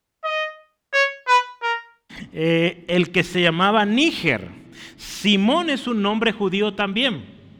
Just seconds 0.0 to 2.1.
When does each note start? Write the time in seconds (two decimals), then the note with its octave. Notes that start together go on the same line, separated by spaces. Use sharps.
0.24 D#5
0.93 C#5
1.27 B4
1.62 A#4